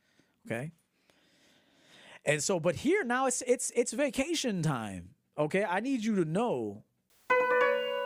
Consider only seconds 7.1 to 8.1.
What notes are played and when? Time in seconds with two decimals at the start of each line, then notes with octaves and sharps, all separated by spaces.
7.30 B4
7.40 B4
7.50 D5
7.61 C#5